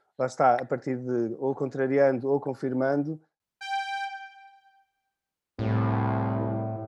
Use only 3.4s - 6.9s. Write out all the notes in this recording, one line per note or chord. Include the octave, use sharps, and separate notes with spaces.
G5
C2 A2